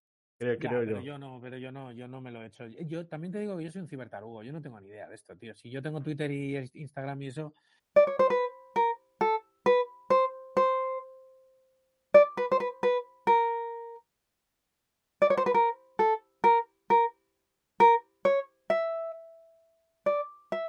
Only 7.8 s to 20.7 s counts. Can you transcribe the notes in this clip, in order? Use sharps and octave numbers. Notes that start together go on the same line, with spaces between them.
D5
C#5
C5
B4
A#4
A4
B4
C5
C5
D5
B4
C5
B4
B4
A#4
D5
C#5
C5
B4
A#4
A4
A#4
A#4
A#4
C#5
E5
D5
E5